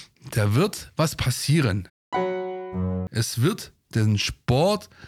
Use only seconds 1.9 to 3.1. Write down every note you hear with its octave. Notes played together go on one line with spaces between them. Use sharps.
F#3 F#5 B5
F#2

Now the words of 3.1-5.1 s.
Es wird den Sport